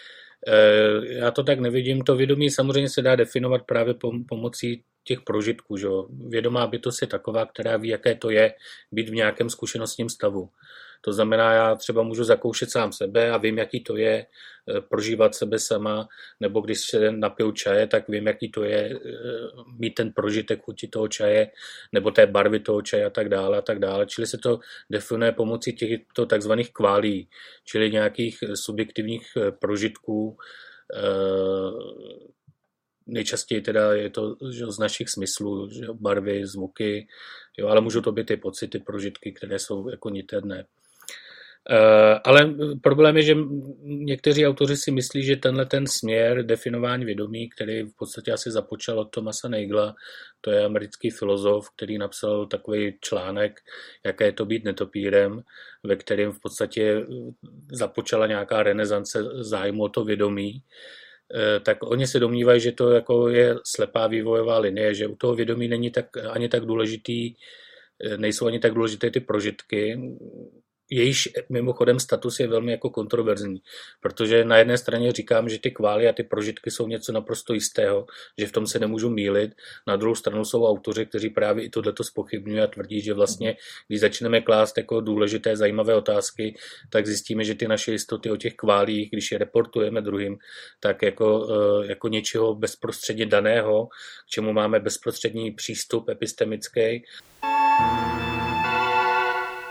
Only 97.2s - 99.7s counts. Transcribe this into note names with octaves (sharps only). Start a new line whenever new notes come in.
C#4 A5
E2 A#2
F#4 B4 F5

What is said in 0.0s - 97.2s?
E, já to tak nevidím. To vědomí samozřejmě se dá definovat právě pomocí těch prožitků. Že? Vědomá bytost je taková, která ví, jaké to je být v nějakém zkušenostním stavu. To znamená, já třeba můžu zakoušet sám sebe a vím, jaký to je eh, prožívat sebe sama, nebo když se napiju čaje, tak vím, jaký to je eh, mít ten prožitek chuti toho čaje, nebo té barvy toho čaje a tak dále a tak dále. Čili se to definuje pomocí těchto takzvaných kválí, čili nějakých subjektivních eh, prožitků, nejčastěji teda je to že, z našich smyslů, že, barvy, zvuky, jo, ale můžou to být i pocity, prožitky, které jsou jako niterné. Eh, ale problém je, že někteří autoři si myslí, že tenhle ten směr definování vědomí, který v podstatě asi započal od Tomasa Neigla, to je americký filozof, který napsal takový článek, jaké je to být netopírem, ve kterém v podstatě započala nějaká renesance zájmu o to vědomí, eh, tak oni se domnívají, že to jako je slepá vývojová linie, že u toho vědomí není tak, ani tak důležitý, eh, nejsou ani tak důležité ty prožitky, jejíž mimochodem status je velmi jako kontroverzní, protože na jedné straně říkám, že ty kvály a ty prožitky jsou něco naprosto jistého, že v tom se nemůžu mílit, na druhou stranu jsou autoři, kteří právě i tohleto spochybňují a tvrdí, že vlastně, když začneme klást jako důležité, zajímavé otázky, tak zjistíme, že ty naše jistoty o těch kválích, když je reportujeme druhým, tak jako, eh, jako něčeho bezprostředně daného, k čemu máme bezprostřední přístup epistemický